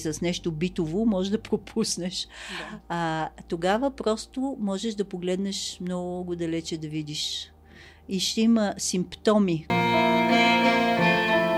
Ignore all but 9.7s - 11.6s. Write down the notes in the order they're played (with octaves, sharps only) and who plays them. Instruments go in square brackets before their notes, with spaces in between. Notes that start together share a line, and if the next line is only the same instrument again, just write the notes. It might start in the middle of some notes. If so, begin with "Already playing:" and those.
Already playing: [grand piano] A#2 F3 [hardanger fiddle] A#3
[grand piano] E4
[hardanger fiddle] A#3 [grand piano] C4
[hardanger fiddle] A#3 [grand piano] C4
[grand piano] F3 [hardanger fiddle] A3
[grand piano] E4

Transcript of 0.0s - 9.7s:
с нещо битово, може да пропуснеш. Да. А, тогава просто можеш да погледнеш много далече да видиш. И ще има симптоми,